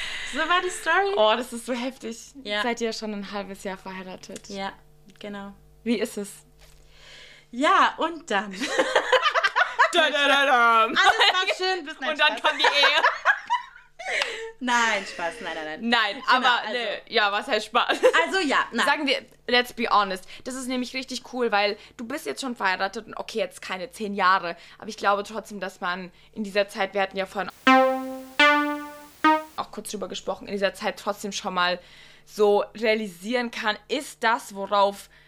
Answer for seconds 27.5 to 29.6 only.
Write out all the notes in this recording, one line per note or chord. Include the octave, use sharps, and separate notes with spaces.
C4
D4
D#4